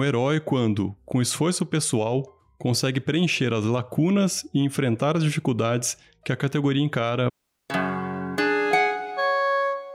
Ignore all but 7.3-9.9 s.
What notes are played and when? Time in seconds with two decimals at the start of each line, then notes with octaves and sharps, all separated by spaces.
7.70 F#2 C#3
8.38 D4 G#4
8.73 F#5
9.17 C#5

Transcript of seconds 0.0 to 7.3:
um herói quando, com esforço pessoal, consegue preencher as lacunas e enfrentar as dificuldades que a categoria encara